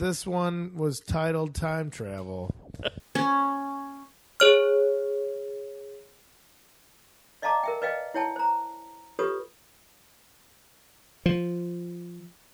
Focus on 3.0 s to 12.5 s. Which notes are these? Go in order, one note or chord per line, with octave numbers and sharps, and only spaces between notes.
C#4
G#4 C#5 F6
D5 D#5 F5 A5 A#5 D6
A#4 E5 G5
B4 D5 D#5 F5 G5
E4 C#5 G5 A5
C5 A#5
F4 G4 A4 B4 C#5 D#6
F3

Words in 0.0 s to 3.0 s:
this one was titled time travel.